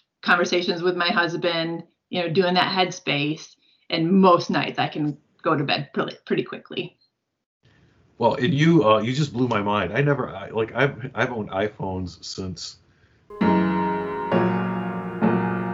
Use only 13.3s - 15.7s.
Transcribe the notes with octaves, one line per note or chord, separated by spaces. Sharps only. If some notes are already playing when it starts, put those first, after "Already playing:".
Already playing: G#3
F#2 E3 G#3
A#1 A#2 F#3 C#5
A#1 A#2 F#3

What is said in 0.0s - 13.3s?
conversations with my husband, you know, doing that headspace, and most nights I can go to bed pretty pretty quickly. Well, and you uh, you just blew my mind. I never I, like I've I've owned iPhones since